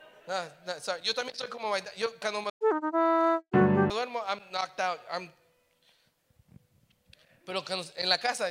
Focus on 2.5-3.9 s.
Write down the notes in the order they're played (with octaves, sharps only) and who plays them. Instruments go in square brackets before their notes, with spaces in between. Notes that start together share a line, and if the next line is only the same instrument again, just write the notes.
[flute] A4
D#4
D#4
E4
[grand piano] G2 D3 F#3 A3 [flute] F#4
[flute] G4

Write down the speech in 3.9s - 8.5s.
duermo, I'm knocked out. I'm pero en la casa,